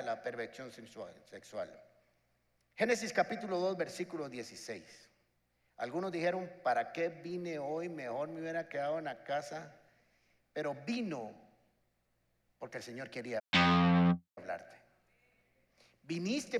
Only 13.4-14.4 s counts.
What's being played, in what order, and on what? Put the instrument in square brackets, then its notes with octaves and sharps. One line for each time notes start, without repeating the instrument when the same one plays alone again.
[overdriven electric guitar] F2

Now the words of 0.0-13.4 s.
la perversión sexual. Génesis capítulo 2, versículo 16. Algunos dijeron, ¿para qué vine hoy? Mejor me hubiera quedado en la casa. Pero vino porque el Señor quería